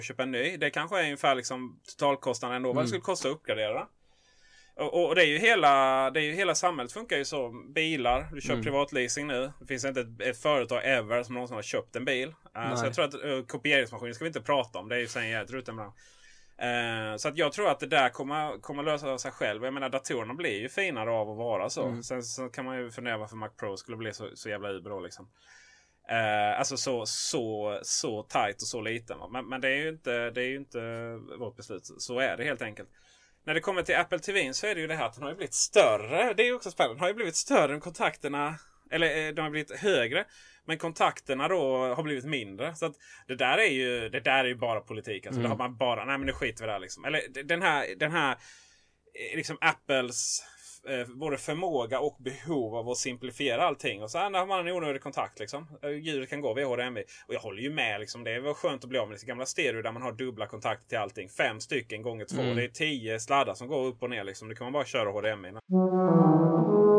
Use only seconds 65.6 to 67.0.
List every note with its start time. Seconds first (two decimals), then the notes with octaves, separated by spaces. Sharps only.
65.70 F#3
65.90 F#3
66.08 E3
66.22 D#3
66.37 E3
66.51 E3
66.58 A#3
66.65 G#3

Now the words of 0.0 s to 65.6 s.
köper en ny. Det kanske är ungefär liksom totalkostnaden ändå. Vad det skulle kosta att uppgradera. Och, och det är ju hela, det är ju hela samhället funkar ju så. Bilar, du kör privatleasing nu. Det finns inte ett, ett företag ever som någonsin har köpt en bil. Uh, så jag tror att uh, kopieringsmaskiner ska vi inte prata om. Det är ju sen jävligt rutten bransch. Eh, så att jag tror att det där kommer, kommer lösa sig själv. Jag menar datorerna blir ju finare av att vara så. Sen så kan man ju fundera varför Mac Pro skulle bli så, så jävla uber då liksom. Eh, alltså så, så, så tight och så liten. Men, men det är ju inte, det är ju inte vårt beslut. Så är det helt enkelt. När det kommer till Apple TV så är det ju det här att den har ju blivit större. Det är ju också spännande. Den har ju blivit större än kontakterna. Eller eh, de har blivit högre. Men kontakterna då har blivit mindre. Så att det där är ju, det där är ju bara politik. Alltså, Det har man bara, nej men nu skiter vi där liksom. Eller den här, den här eh, liksom Apples eh, både förmåga och behov av att simplifiera allting. Och så här, har man en onödig kontakt liksom. Eh, Ljudet kan gå via HDMI. Och jag håller ju med liksom. Det är väl skönt att bli av med lite gamla stereo där man har dubbla kontakter till allting. Fem stycken gånger två. Det är tio sladdar som går upp och ner liksom. Det kan man bara köra HDMI.